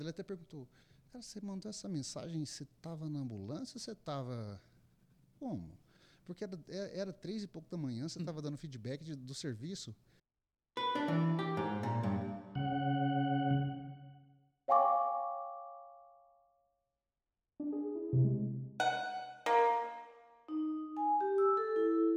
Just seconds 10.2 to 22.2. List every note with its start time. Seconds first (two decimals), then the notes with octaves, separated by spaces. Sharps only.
10.77 B4
10.95 D4
11.08 E3
11.39 G4
11.57 G#2
11.83 A#2
12.03 G2
12.55 C#3 F#5
14.68 C#5 F5 G5 G#5 C#6 D6
17.60 D4
17.72 G#4
17.95 E4
18.13 C3
18.24 G#3
18.80 F#5
19.46 A#3
20.48 D#4
20.97 G#5
21.21 G4
21.38 E6
21.57 A4
21.76 E4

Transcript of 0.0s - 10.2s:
Ele até perguntou, cara, você mandou essa mensagem, você estava na ambulância ou você estava... Como? Porque era, era três e pouco da manhã, você estava dando feedback de- do serviço.